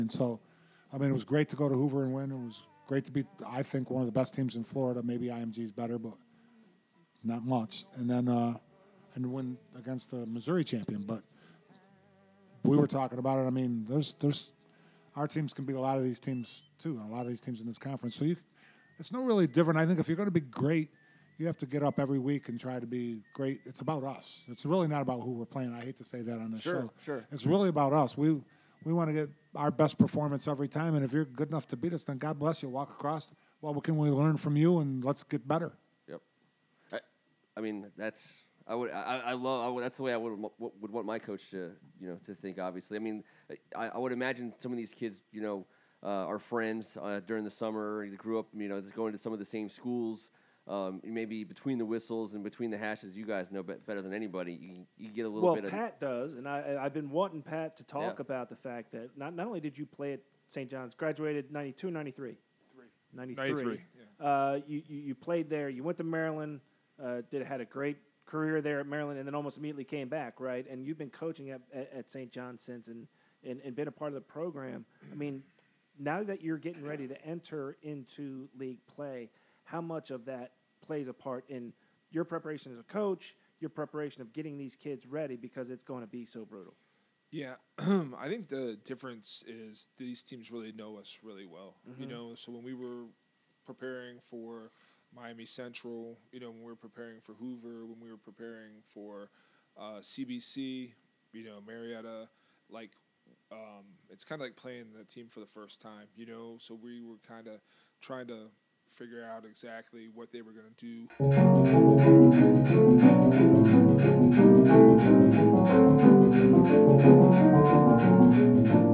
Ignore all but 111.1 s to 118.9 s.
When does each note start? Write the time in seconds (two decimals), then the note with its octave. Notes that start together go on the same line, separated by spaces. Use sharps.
111.20 C#3
111.37 F#3 A#3
111.53 C3
111.69 E3 A3
111.87 C#3
112.03 E3 G#3 C#4 E4
112.19 B2
112.36 G#3 B3 D#4
112.53 C#3
112.70 F3 A3
112.86 B2
113.02 F#3 B3 D4
113.20 C3
113.36 F3 G#3 C4 E4
113.52 A2
113.69 F#3 B3
113.86 C#3
114.03 F3 G#3
114.19 B2
114.37 G3 A#3 D#4
114.53 C3
114.69 E3 A3
114.86 A#2
115.02 G3 C4 D#4
115.19 A2
115.36 E3 G#3
115.53 F#3
115.69 A3 C4
115.86 D3
116.03 G3 B3
116.20 B2
116.36 G3 C4
116.53 F3
116.69 A3 D4
116.86 C#3
117.03 F3 G#3 B3
117.19 F#3
117.36 A#3 D#4
117.53 D3
117.70 F3 A#3 D4
117.86 A#2
118.03 F#3 A3 C#4
118.19 B2
118.36 G#3 C#4
118.53 A2
118.70 F3 A#3 D4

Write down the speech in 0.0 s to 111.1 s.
And so, I mean, it was great to go to Hoover and win. It was great to be, I think, one of the best teams in Florida. Maybe IMG's better, but not much. And then, uh, and win against the Missouri champion. But we were talking about it. I mean, there's, there's, our teams can beat a lot of these teams too, and a lot of these teams in this conference. So you, it's no really different. I think if you're going to be great, you have to get up every week and try to be great. It's about us. It's really not about who we're playing. I hate to say that on the Sure, show. sure. It's really about us. We we want to get our best performance every time. And if you're good enough to beat us, then God bless you. Walk across. Well, what can we learn from you? And let's get better. Yep. I, I mean, that's I would I, I love I would, that's the way I would would want my coach to you know to think. Obviously, I mean, I, I would imagine some of these kids, you know, uh, are friends uh, during the summer. They grew up, you know, going to some of the same schools. Um, maybe between the whistles and between the hashes, you guys know better than anybody. You, you get a little well, bit of Pat does, and I, I've been wanting Pat to talk Yeah. about the fact that not, not only did you play at St. John's, graduated 92, 93? 93. 93, Uh, you, you, you played there. You went to Maryland, uh, did had a great career there at Maryland, and then almost immediately came back, right? And you've been coaching at, at, at St. John's since and, and, and been a part of the program. I mean, now that you're getting ready to enter into league play, how much of that plays a part in your preparation as a coach, your preparation of getting these kids ready because it's going to be so brutal? Yeah, I think the difference is these teams really know us really well. You mm-hmm. know, so when we were preparing for Miami Central, you know, when we were preparing for Hoover, when we were preparing for uh, CBC, you know, Marietta, like um, it's kind of like playing the team for the first time, you know. So we were kind of trying to figure out exactly what they were going to do.